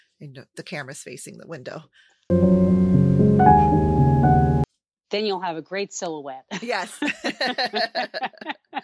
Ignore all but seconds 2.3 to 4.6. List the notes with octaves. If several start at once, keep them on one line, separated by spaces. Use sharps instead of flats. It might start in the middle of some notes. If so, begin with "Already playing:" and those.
Already playing: F#2 F3 C5
F#2
F#2
C#3
G#3
F#5
D#2 G#5
D#2
C#3
D#2 F#5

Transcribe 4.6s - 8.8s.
then you'll have a great silhouette yes